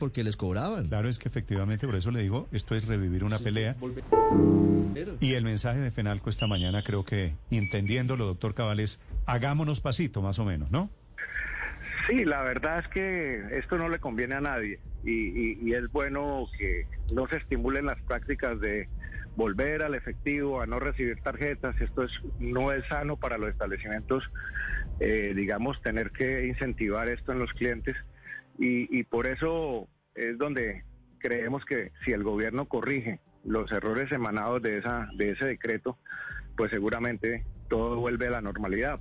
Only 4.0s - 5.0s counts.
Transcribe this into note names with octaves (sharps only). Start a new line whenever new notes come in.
A4
G2 E3 G#3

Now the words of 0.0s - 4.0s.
porque les cobraban. Claro, es que efectivamente, por eso le digo, esto es revivir una pelea.